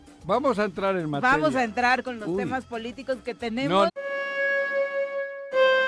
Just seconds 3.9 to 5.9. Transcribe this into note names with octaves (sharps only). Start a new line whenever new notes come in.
C#5
C5